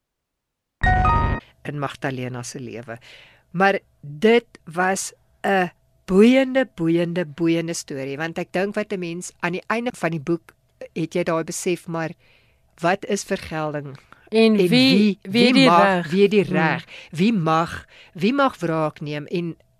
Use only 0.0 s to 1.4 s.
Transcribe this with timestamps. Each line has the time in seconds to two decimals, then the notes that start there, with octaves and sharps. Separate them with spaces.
0.83 D1 G1 F#5 A#6
1.05 A#5 D#6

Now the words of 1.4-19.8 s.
in Magdalena se lewe. Maar dit was 'n boeiende boeiende boeiende storie want ek dink wat 'n mens aan die einde van die boek het jy daai besef maar wat is vergelding En, en wie wie, wie die reg? wie die hmm. reg? Hmm. Wie mag wie mag wraak neem en